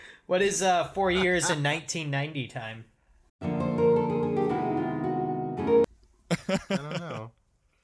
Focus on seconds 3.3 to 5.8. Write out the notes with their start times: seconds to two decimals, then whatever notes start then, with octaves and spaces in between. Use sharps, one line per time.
3.41 D3 F3 A#3 D4 E5
3.60 C5
3.78 A#4
3.96 A4
4.10 G#4
4.23 G#4
4.36 G4
4.49 C3 D#3 G#3 B3 E4 F#4
4.77 F4
5.04 F#4
5.57 E3 A3 C#4 E4 G#4
5.67 A#4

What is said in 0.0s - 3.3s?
What is uh 4 years in 1990 time?